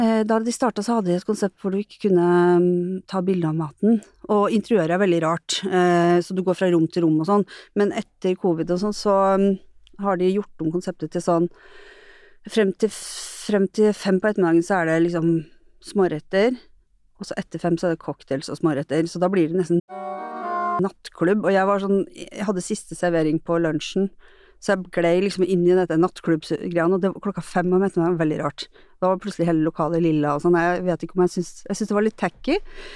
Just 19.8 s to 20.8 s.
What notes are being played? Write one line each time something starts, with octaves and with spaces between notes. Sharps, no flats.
G3 F#4 F#5
A#3 D#4 F#4
F#5
G#3 F4 F5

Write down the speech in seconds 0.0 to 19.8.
Eh, Da de starta, så hadde de et konsept hvor du ikke kunne mm, ta bilde av maten. Og interiøret er veldig rart, eh, så du går fra rom til rom og sånn. Men etter covid og sånn, så mm, har de gjort om konseptet til sånn Frem til, frem til fem på ettermiddagen så er det liksom småretter. Og så etter fem så er det cocktails og småretter, så da blir det nesten